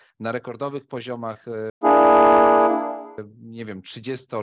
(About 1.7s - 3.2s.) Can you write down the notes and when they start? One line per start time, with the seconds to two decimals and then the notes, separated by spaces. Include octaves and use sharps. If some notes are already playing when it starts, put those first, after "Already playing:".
1.83 A#3 D4 E4 G#4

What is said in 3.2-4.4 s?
nie wiem, 30,